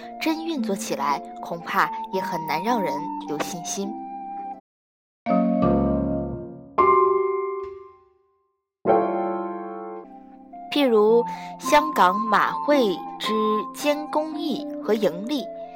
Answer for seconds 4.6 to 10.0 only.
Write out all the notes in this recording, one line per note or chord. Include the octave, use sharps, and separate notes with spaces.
F#3 A#3 C#4 C#5 D#5 F5
C#2 F3 D6
F#4 G4 C6 D6
G3 E4 F4 A4 C#5 G5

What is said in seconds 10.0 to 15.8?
譬如香港马会之兼公益和盈利，